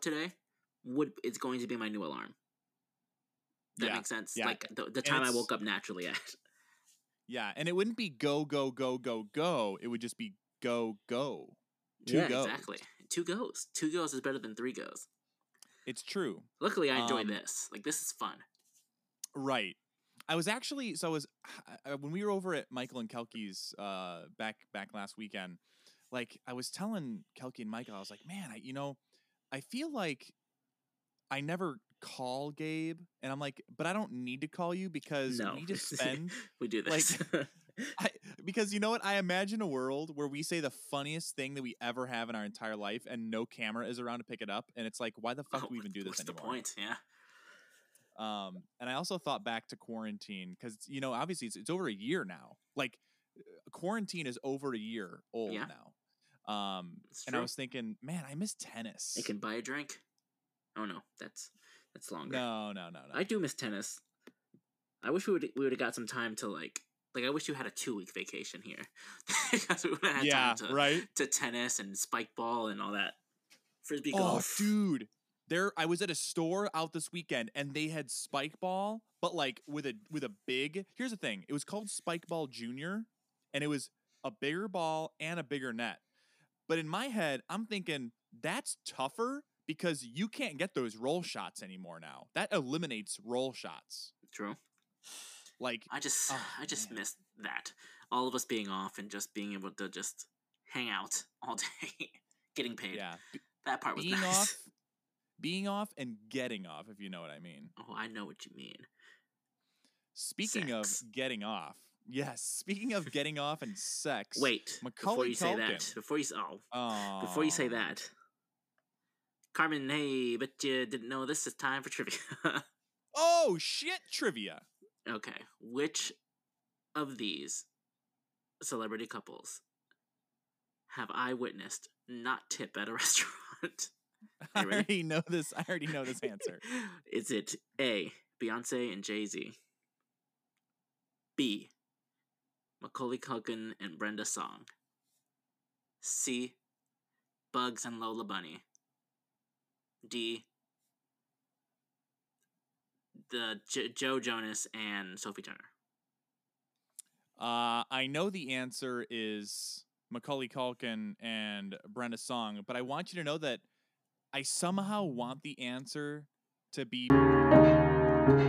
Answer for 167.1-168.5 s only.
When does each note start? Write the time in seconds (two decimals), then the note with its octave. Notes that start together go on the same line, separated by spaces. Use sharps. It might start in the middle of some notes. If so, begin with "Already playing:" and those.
Already playing: D#2 C#3 C#4
167.51 D#2 C#3 D#4
168.26 C#3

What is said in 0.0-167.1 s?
today would it's going to be my new alarm. That yeah, makes sense. yeah. Like the, the time I woke up naturally at. Yeah, and it wouldn't be go go go go go. It would just be go go. Two yeah, goes. exactly. Two goes. Two goes is better than three goes. It's true. Luckily, I enjoy Um, this. Like this is fun. Right. I was actually so I was when we were over at Michael and Kelky's uh back back last weekend, like I was telling Kelky and Michael, I was like, man, I you know, I feel like I never call Gabe, and I'm like, but I don't need to call you because No. we just spend We do this. Like I, because you know what? I imagine a world where we say the funniest thing that we ever have in our entire life, and no camera is around to pick it up, and it's like, why the fuck Oh, do we even do this What's anymore? the point? Yeah. Um, and I also thought back to quarantine because you know, obviously, it's, it's over a year now. Like, uh, quarantine is over a year old Yeah. now. Um, and I was thinking, man, I miss tennis. I can buy a drink. Oh no, that's that's longer. no, no, no, no. I do miss tennis. I wish we would we would have got some time to like like I wish you had a two week vacation here because we would have had yeah, time to right. to tennis and spike ball and all that frisbee Oh, golf. dude. There I was at a store out this weekend and they had spike ball, but like with a with a big here's the thing. It was called Spike Ball Junior, and it was a bigger ball and a bigger net. But in my head, I'm thinking that's tougher because you can't get those roll shots anymore now. That eliminates roll shots. True. Like I just Oh, I just man. miss that. All of us being off and just being able to just hang out all day, getting paid. yeah, That part was being nice. off being off and getting off if you know what I mean. Oh, I know what you mean. Speaking Sex. of getting off, yes. Speaking of getting off and sex. Wait, before Macaulay you say that, before you oh, oh, before you say that, Carmen, hey, but you didn't know this is time for trivia. oh shit, trivia. okay, which of these celebrity couples have I witnessed not tip at a restaurant? I already know this. I already know this answer. Is it A, Beyonce and Jay Z? B, Macaulay Culkin and Brenda Song? C, Bugs and Lola Bunny? D, the J- Joe Jonas and Sophie Turner? Uh, I know the answer is Macaulay Culkin and Brenda Song, but I want you to know that I somehow want the answer to be